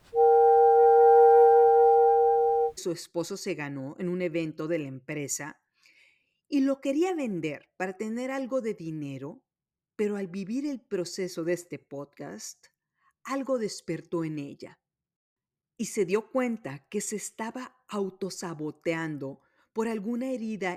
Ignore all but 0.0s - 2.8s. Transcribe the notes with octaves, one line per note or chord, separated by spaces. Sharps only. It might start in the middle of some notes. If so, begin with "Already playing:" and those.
A#4 G5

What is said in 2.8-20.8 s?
su esposo se ganó en un evento de la empresa y lo quería vender para tener algo de dinero, pero al vivir el proceso de este podcast, algo despertó en ella y se dio cuenta que se estaba autosaboteando por alguna herida